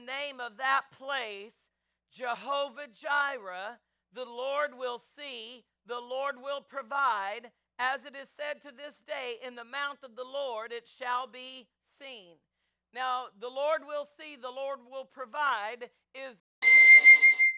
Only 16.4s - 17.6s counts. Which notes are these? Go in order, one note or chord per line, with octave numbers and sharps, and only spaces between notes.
C7